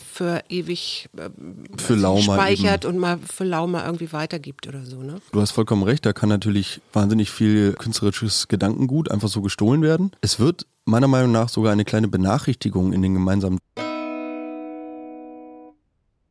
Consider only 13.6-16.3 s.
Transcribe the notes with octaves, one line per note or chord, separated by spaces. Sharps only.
B3 D#4 E5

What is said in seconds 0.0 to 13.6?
für ewig äh, Für Lauma speichert eben. und mal für Lauma irgendwie weitergibt oder so, ne? Du hast vollkommen recht, da kann natürlich wahnsinnig viel künstlerisches Gedankengut einfach so gestohlen werden. Es wird meiner Meinung nach sogar eine kleine Benachrichtigung in den gemeinsamen